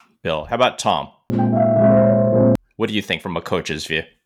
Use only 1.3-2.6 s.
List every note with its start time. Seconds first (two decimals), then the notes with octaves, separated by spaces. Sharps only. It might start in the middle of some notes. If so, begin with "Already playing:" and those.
Already playing: A#2 G#3 C4
1.38 G5
1.52 E5
1.56 F5
1.75 A#2 E5
1.78 G#3 C4
1.90 C5
2.04 C#5
2.18 C5
2.32 A#2 G#3 C4 C5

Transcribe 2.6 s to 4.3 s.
What do you think from a coach's view?